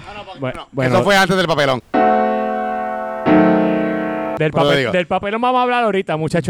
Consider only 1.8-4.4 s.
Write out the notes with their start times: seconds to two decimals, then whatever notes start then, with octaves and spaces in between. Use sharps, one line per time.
1.94 A3 C4 F#4
3.26 D#3 F#3 A3 C4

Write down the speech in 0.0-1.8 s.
Bueno, bueno, Eso fue antes del papelón.